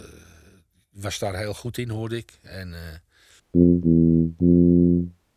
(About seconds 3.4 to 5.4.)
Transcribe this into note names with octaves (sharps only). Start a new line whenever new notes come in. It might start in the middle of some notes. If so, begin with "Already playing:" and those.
F2
E2
F2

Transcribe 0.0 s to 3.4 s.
was daar heel goed in, hoorde ik. En,